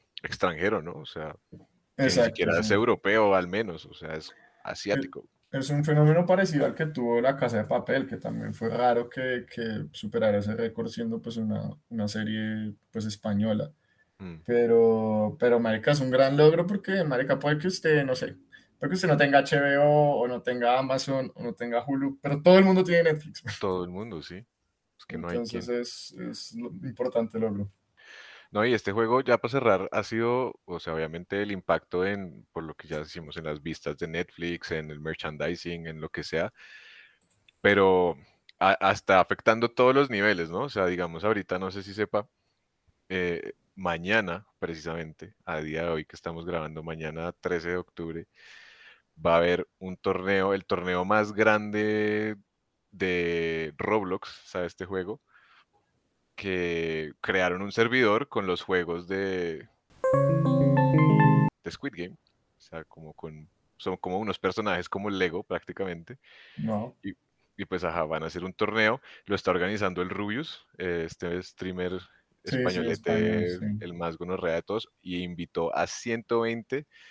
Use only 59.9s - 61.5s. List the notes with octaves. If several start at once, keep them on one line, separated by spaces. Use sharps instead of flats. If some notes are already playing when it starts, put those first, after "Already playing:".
C5
C#3 C#5
E3
C4 C5
C#3
C4 A5
D#3 C6
G#3
C3 A5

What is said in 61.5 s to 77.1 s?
Squid Game. O sea, como con. Son como unos personajes como Lego prácticamente. No. Y, pues ajá, van a hacer un torneo. Lo está organizando el Rubius, este streamer españolete, el más gonorrea de todos, y invitó a 120